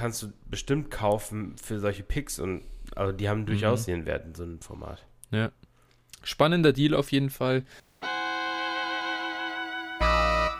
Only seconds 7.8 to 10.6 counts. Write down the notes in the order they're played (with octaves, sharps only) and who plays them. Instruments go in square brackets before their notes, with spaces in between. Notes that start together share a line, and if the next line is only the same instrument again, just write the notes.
[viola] E4 F#5 [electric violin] C5 G#5
[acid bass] A#1 [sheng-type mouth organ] D#5 B5 [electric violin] D6 E6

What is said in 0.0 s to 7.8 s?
kannst du bestimmt kaufen für solche Picks und also die haben durchaus mhm. ihren Wert in so einem Format. Ja. Spannender Deal auf jeden Fall.